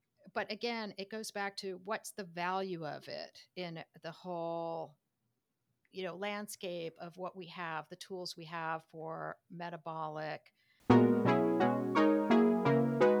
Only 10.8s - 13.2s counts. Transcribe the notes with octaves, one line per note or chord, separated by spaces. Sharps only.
A#2 G#3 B3 F#4 A#4
B2 F#3 C#4 E4 G#4
B2 G#3 C#4 F#4
G#3 D#4 A#4 C#5
F#3 A#3 E4 G#4
C#3 E3 A#3 E4 A#4
G#3 D#4 F#4 B4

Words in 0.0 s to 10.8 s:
but again, it goes back to what's the value of it in the whole you know landscape of what we have the tools we have for metabolic